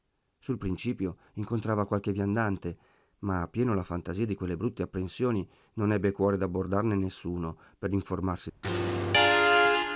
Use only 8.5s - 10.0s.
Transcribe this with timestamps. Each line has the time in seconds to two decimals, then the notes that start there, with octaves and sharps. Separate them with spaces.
8.65 G2 F3
9.15 D4 F4 G#4 D5 F5 A#5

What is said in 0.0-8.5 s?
Sul principio incontrava qualche viandante, ma pieno la fantasia di quelle brutte apprensioni non ebbe cuore d'abbordarne nessuno per informarsi